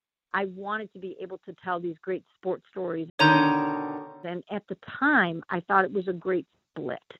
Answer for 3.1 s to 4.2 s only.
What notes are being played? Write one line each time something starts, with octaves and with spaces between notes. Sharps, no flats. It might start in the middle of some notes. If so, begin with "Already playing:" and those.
B2 D3 D#3 C#5 A#5 G6